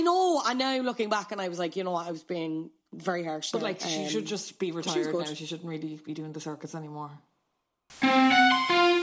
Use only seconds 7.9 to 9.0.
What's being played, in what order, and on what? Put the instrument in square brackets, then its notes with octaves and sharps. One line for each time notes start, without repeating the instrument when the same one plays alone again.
[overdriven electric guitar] C4
F#5
C6
F4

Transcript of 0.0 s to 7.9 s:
I know, and now looking back, and I was like, you know what, I was being very harsh. But, there. like, she Um, should just be retired now. She shouldn't really be doing the circuits anymore.